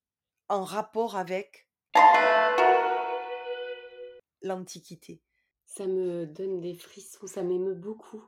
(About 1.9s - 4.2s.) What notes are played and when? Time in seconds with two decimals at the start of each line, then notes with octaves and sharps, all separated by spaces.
1.95 F5 A5 A#5 C6
2.14 A3 B4
2.58 F#4 A#4